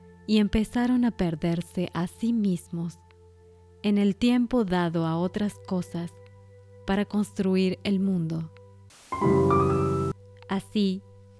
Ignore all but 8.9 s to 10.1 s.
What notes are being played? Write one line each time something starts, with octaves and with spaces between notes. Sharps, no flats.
C6
F#2 C#3 E3 G3 B5
D6
D#6
E6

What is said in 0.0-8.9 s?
y empezaron a perderse a sí mismos en el tiempo dado a otras cosas para construir el mundo.